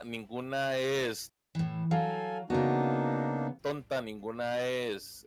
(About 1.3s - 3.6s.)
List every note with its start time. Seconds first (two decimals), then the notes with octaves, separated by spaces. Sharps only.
1.55 A2 E3
1.91 F#3 A4 F5 G#5
2.50 C#3 A#3 B3 D4 D#4 F#4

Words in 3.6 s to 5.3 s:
tonta, ninguna es